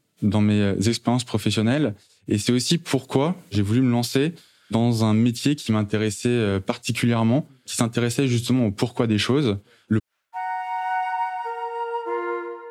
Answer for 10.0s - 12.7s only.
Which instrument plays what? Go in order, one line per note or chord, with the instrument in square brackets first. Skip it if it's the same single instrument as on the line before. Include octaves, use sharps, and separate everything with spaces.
[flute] F#5 [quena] A#5
[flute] A#4
[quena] F4